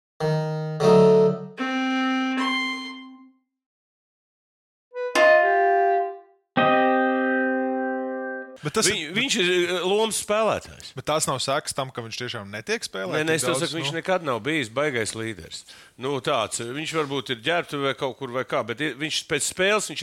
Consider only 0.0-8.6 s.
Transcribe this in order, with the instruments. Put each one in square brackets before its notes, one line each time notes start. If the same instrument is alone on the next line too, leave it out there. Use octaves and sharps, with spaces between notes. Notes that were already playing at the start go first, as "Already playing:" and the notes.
[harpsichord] D#3
D3 F#3 A3 D#4
[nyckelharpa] C4
C6
[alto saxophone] B4
[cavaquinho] F4 [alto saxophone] D#5
[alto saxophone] G4
[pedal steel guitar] C4 G4 D#5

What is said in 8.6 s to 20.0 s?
Tas, Viņ, bet... Viņš ir eh, lomas spēlētājs. Bet tas nav seks tam, ka viņš tiešām netiek spēlēts. Nē, nē, es saku, nu... viņš nekad nav bijis baigais līderis. Nu, tāds, viņš varbūt ir ģērbtuvē kaut kur vai kā, bet viņš pēc spēles viņš